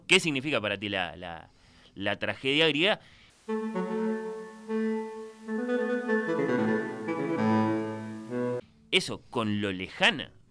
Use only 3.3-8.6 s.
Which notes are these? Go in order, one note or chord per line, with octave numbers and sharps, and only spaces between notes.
A3
A3
F#3
A3
A3
A3
B3
B3
A3
B3
A3
E3
C#3
B2
A2
A3
E3
C#3
E3
A2
B2